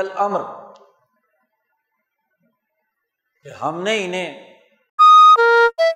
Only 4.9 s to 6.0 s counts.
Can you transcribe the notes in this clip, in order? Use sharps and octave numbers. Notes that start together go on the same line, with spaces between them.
D#6
A#4
E5